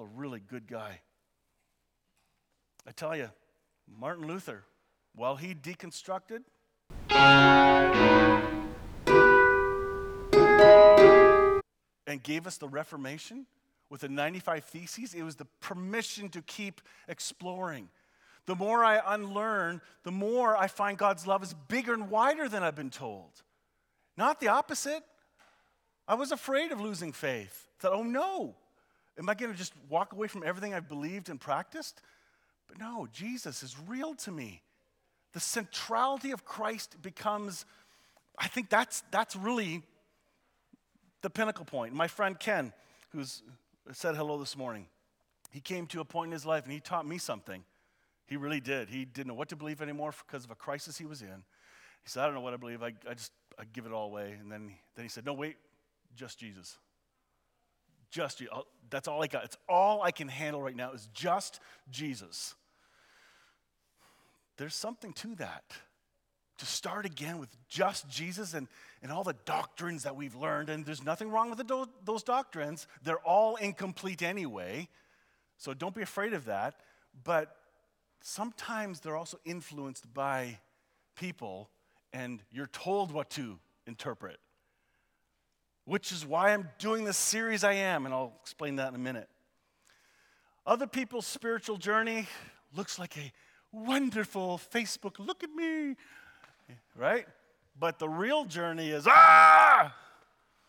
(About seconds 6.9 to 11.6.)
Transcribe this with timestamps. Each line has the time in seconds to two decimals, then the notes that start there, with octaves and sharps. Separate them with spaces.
7.11 C#4 G#4 F6
7.41 F#4
7.94 A2 D#4 B4
9.07 G4 B4
10.33 G#4
10.59 G#3 B5
10.97 G4 G#4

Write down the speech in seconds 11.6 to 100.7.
and gave us the Reformation with the 95 Theses, it was the permission to keep exploring. The more I unlearn, the more I find God's love is bigger and wider than I've been told. Not the opposite. I was afraid of losing faith. Thought, oh no, am I going to just walk away from everything I've believed and practiced? But no, Jesus is real to me. The centrality of Christ becomes, I think that's, that's really the pinnacle point. My friend Ken, who's uh, said hello this morning, he came to a point in his life and he taught me something. He really did. He didn't know what to believe anymore because of a crisis he was in. He said, I don't know what I believe. I, I just I give it all away. And then, then he said, No, wait, just Jesus. Just you. That's all I got. It's all I can handle right now is just Jesus. There's something to that. To start again with just Jesus and, and all the doctrines that we've learned, and there's nothing wrong with the, those doctrines. They're all incomplete anyway. So don't be afraid of that. But sometimes they're also influenced by people, and you're told what to interpret, which is why I'm doing this series I am, and I'll explain that in a minute. Other people's spiritual journey looks like a wonderful Facebook, look at me, right? But the real journey is, ah!